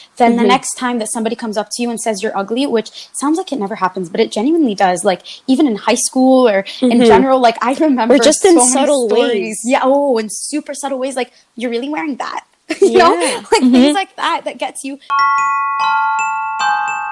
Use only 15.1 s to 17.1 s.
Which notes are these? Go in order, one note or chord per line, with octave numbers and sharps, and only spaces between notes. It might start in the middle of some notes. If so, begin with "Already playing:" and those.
Already playing: A5 C#6 F6
B6
D#7
A5 C6 F6
E7
G#5 C6 D#6 G6 E7
E7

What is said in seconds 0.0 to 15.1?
then the next time that somebody comes up to you and says you're ugly, which sounds like it never happens, but it genuinely does. Like even in high school or in general, like I remember Or just in so many subtle ways. Yeah. Oh, in super subtle ways. Like you're really wearing that. you know, Yeah. like things mm-hmm. like that that gets you.